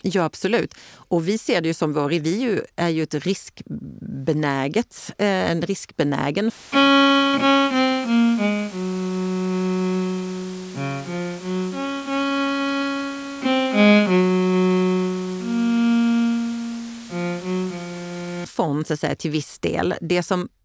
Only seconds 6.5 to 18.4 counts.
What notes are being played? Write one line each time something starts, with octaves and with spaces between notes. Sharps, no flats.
C#4
C#4
C4
A#3
G#3
F#3
C#3
F3
F#3
C#4
C#4
C4
G#3
F#3
A#3
F3
F#3
F3